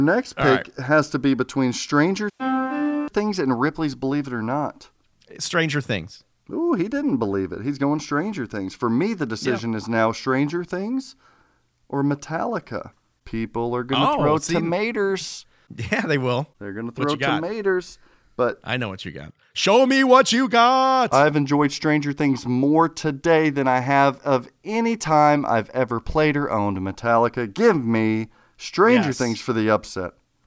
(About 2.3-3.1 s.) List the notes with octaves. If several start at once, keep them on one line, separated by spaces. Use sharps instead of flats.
C4
D4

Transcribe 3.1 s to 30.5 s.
Things and Ripley's Believe It or Not. Stranger Things. Ooh, he didn't believe it. He's going Stranger Things. For me, the decision is now Stranger Things or Metallica. People are going to Oh, throw see- tomatoes. Yeah, they will. They're going to throw tomatoes. But I know what you got. Show me what you got. I've enjoyed Stranger Things more today than I have of any time I've ever played or owned Metallica. Give me Stranger Yes. Things for the upset.